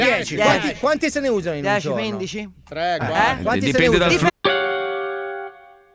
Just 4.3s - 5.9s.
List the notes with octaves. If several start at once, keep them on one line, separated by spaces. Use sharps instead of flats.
G4 C#5 D5 F5 F#5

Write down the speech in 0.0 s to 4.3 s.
10. Quanti, quanti se ne usano in un 10, giorno? 15. 3, Eh? 4. Quanti se Dipende ne dal usano?